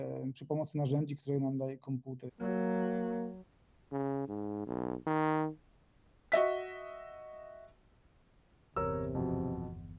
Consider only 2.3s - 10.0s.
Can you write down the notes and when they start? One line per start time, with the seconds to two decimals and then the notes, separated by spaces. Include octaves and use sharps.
2.41 F#3 A#3
3.92 C#3
4.28 G#2
4.67 B1
5.07 D#3
6.32 F#4 D#5 E5 B6
8.76 G1 E2 C3 A#4 C#5 E6
9.15 F2 B2